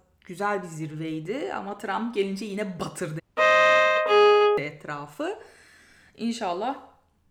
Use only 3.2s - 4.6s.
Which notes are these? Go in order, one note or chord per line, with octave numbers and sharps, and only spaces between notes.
C5 D#5
G#4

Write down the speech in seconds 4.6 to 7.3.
etrafı. İnşallah